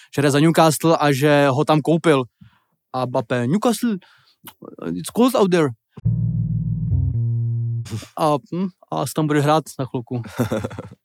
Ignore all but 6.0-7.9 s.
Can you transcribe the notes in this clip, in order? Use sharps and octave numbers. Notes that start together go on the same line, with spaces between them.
A1 A#2 D#3 F3
C#2 F#2 C3 C4
A#2